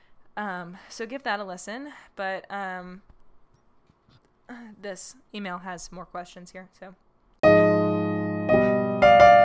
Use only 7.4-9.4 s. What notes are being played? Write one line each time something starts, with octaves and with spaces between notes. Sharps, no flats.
G#2 F3 G#3 D#5
B2 G3 D#5
D5 F5
D5 F5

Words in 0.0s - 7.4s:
Um, so give that a listen. But um, this email has more questions here. So